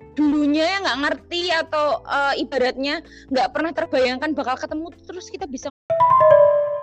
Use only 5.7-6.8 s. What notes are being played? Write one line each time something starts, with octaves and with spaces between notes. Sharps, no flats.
E5
B5
C6
D#5
D5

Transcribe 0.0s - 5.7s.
dulunya ya nggak ngerti atau eh, ibaratnya nggak pernah terbayangkan bakal ketemu terus kita bisa